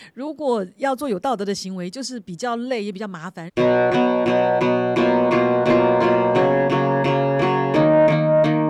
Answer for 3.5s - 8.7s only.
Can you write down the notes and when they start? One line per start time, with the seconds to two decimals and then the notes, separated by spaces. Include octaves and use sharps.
3.57 B2 F#3 B3
3.92 B2 F#3 B3
4.26 B2 F#3 B3
4.61 B2 F#3 B3
4.96 B2 F#3 A#3 F4
5.31 B2 F#3 A#3 F4
5.66 B2 F#3 A#3 F4
6.00 B2 F#3 A#3 F4
6.35 C#3 F#3 A#3
6.70 C#3 F#3 A#3
7.04 C#3 F#3 A#3
7.39 C#3 F#3 A#3
7.74 D#3 A#3 D#4
8.08 D#3 A#3 D#4
8.44 D#3 A#3 D#4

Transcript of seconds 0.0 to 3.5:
如果要做有道德的行为，就是比较累也比较麻烦。